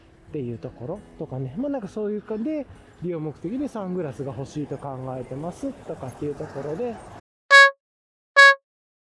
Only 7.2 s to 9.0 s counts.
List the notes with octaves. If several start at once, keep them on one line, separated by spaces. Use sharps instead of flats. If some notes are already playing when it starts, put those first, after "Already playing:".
C#5
C#5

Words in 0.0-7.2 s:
っていうところとかね、まあなんかそういう感じで、利用目的でサングラスが欲しいと考えてますとかっていうところで、